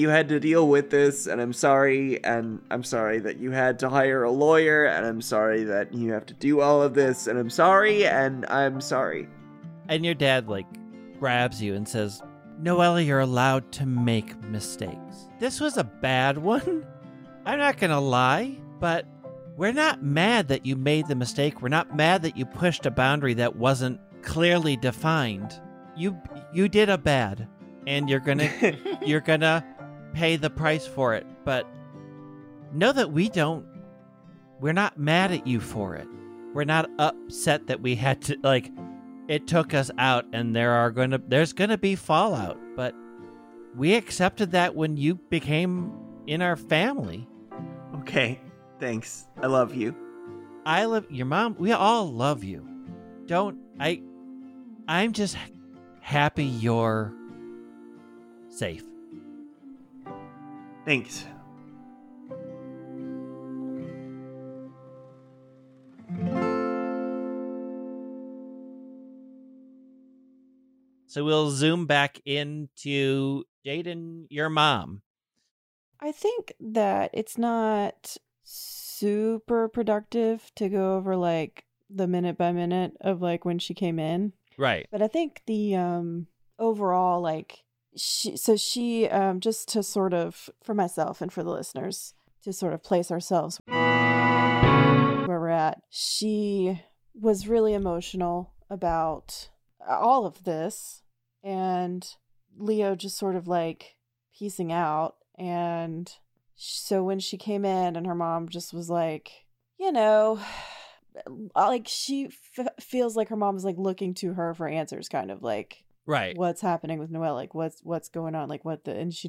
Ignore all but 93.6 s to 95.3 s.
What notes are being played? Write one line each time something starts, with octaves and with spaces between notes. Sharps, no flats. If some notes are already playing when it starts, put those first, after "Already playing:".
A#2 E3 B3 B5
B2 D3 A3 C#4